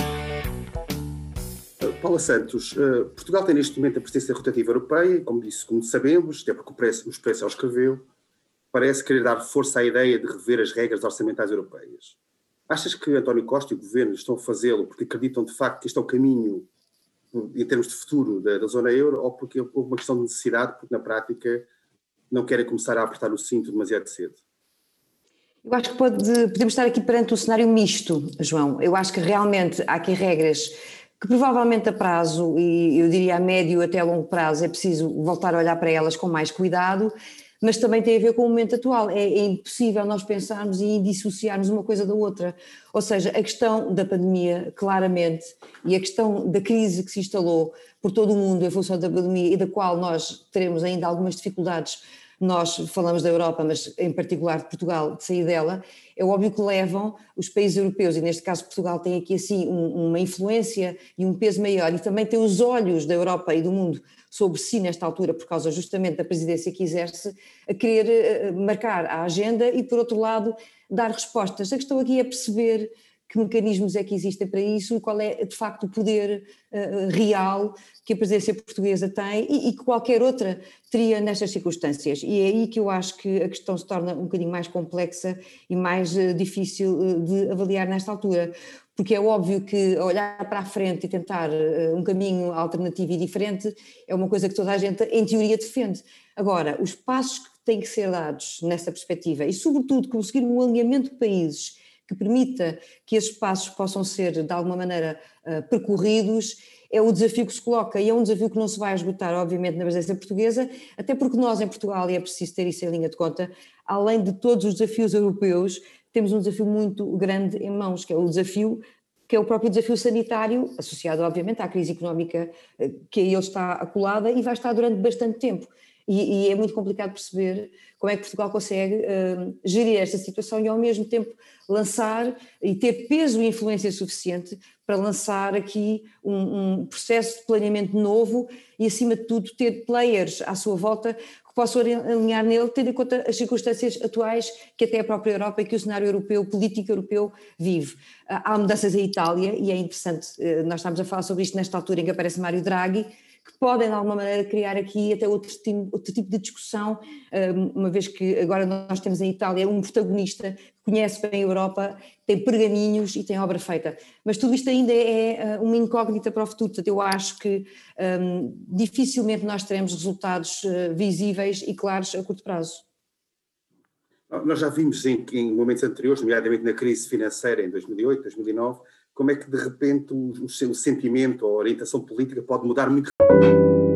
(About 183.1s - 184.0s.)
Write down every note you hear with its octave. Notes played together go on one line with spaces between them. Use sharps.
C#5
F#2 E3 G3 D4 B4